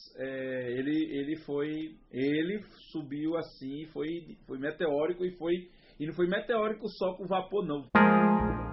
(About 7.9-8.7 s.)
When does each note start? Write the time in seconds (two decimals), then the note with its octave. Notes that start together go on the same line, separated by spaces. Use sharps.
7.95 F3 G#3 A3 G#4 A#4
8.40 A#1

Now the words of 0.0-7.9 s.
é, ele, ele foi. Ele subiu assim, foi, foi meteórico e foi e não foi meteórico só com vapor, não.